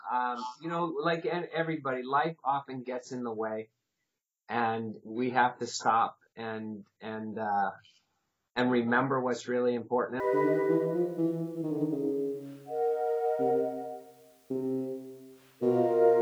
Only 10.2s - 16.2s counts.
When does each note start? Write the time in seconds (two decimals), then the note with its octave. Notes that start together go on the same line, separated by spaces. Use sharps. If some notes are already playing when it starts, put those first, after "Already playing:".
Already playing: G4 B4 D#5
10.33 D3
10.44 D#3
10.69 E3
10.94 F3
11.18 E3
11.56 E3
11.63 D#3
11.71 D3
11.80 D#3
11.92 C#3
12.66 A#4 D#5 F#5
13.40 C3
14.50 C3
15.61 B2 F4 A#4 D#5